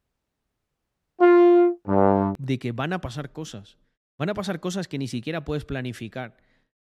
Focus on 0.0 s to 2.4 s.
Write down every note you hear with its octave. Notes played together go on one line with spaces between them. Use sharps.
F4
G2